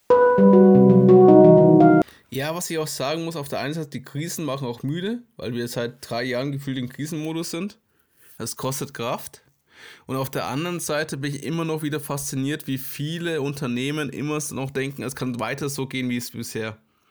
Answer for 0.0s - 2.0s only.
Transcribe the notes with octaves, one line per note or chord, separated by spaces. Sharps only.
B4
G3
F#4
C3
F#3
F#4
D#4
E3
D#3
F5